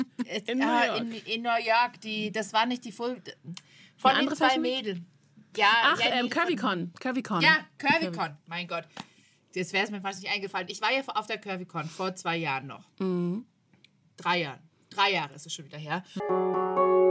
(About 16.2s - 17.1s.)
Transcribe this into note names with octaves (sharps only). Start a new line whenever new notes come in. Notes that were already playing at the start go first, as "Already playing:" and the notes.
Already playing: G#4 D5
F#3
F#3
C#5